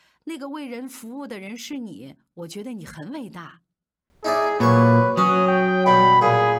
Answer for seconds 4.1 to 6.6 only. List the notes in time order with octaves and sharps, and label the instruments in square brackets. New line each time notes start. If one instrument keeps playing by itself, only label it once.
[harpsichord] D#4 E4 D5 [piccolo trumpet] G#4
[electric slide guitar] A#2 [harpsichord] F#3 C#6 [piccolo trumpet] B4
[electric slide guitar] F#3 [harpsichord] C#4 [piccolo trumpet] D#6
[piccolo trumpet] G5
[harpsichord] G2 B2 [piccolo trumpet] B5
[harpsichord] A#2 [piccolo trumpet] G#4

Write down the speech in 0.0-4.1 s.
那个为人服务的人是你，我觉得你很伟大。